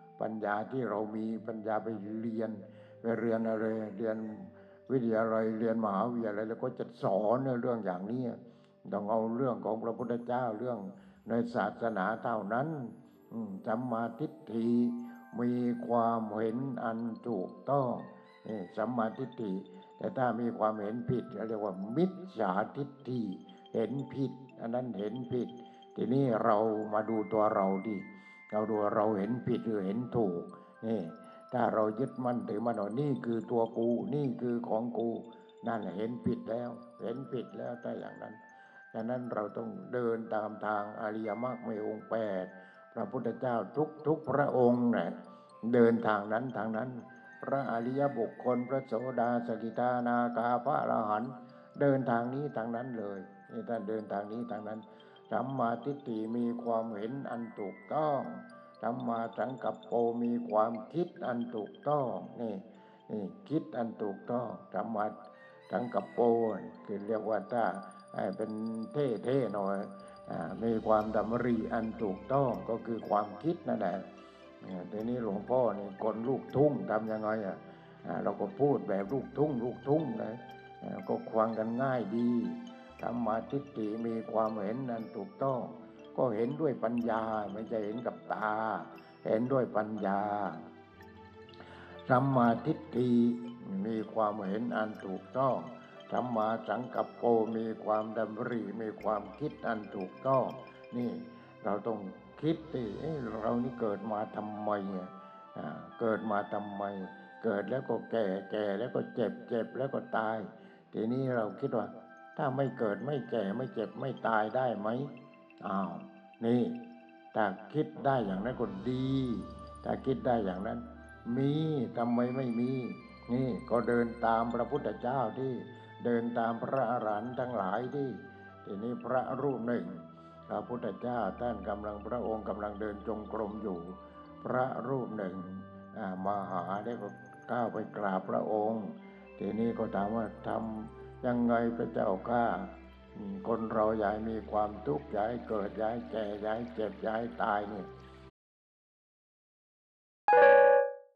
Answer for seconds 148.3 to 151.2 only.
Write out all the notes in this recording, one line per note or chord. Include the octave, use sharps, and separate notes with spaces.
B4 C#5 D5 G#5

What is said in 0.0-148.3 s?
ปัญญาที่เรามีปัญญาไปเรียนไปเรียนอะไรเรียนวิทยาลัยเรียนมหาวิทยาลัยแล้วก็จะสอนเรื่องอย่างนี้ต้องเอาเรื่องของพระพุทธเจ้าเรื่องในศาสนาเท่านั้นสัมมาทิฏฐิมีความเห็นอันถูกต้องนี่สัมมาทิฏฐิแต่ถ้ามีความเห็นผิดเรียกว่ามิจฉาทิฏฐิเห็นผิด อันนั้นเห็นผิดทีนี้เรามาดูตัวเราดิเราดูเราเห็นผิดหรือเห็นถูกนี่ถ้าเรายึดมั่นถือมั่นว่านี่คือตัวกู นี่คือของกูนั่นเห็นผิดแล้วเห็นผิดแล้วถ้าอย่างนั้นดังนั้นเราต้องเดินตามทางอริยมรรคไมีองค์แปดพระพุทธเจ้าทุกทุกพระองค์เนี่ยเดินทางนั้นทางนั้นพระอริยบุคคล พระโสดาสกิทานาคาพระอรหันต์เดินทางนี้ทางนั้นเลยนี่ท่านเดินทางนี้ทางนั้นสัมมาทิฏฐิมีความเห็นอันถูกต้องสัมมาสังกัปโปมีความคิดอันถูกต้องนี่นี่คิดอันถูกต้องสัมมาสังกัปโปคือเรียกว่าถ้าเป็นเท่ๆหน่อยมีความดำริอันถูกต้องก็คือความคิดนั่นแหละทีนี้หลวงพ่อนี่คนลูกทุ่งทำยังไงอะเราก็พูดแบบลูกทุ่ง ลูกทุ่งนะก็ควงกันง่ายดีธรรมาทิฏฐิมีความเห็นนั้นถูกต้องก็เห็นด้วยปัญญาไม่ใช่เห็นกับตาเห็นด้วยปัญญาสัมมาทิฏฐิมีความเห็นอันถูกต้องสัมมาสังกัปโปมีความดำริมีความคิดอันถูกต้องนี่เราต้องคิดดิเรานี่เกิดมาทำไมเกิดมาทำไมเกิดแล้วก็แก่แก่แล้วก็เจ็บเจ็บแล้วก็ตายทีนี้เราคิดว่าถ้าไม่เกิดไม่แก่ไม่เจ็บไม่ตายได้ไหมอ้าวนี่ถ้าคิดได้อย่างนั้นก็ดีถ้าคิดได้อย่างนั้นมีทำไมไม่มีนี่ก็เดินตามพระพุทธเจ้าที่เดินตามพระอรหันต์ทั้งหลายที่ทีนี้พระรูปหนึ่งพระพุทธเจ้าท่านกำลังพระองค์กำลังเดินจงกรมอยู่พระรูปหนึ่งมาหาได้ก็ก้าวไปกราบพระองค์ทีนี้ก็ถามว่าทำยังไงพระเจ้าข้าคนเราย้ายมีความทุกข์ย้ายเกิดย้ายแก่ย้ายเจ็บย้ายตายนี่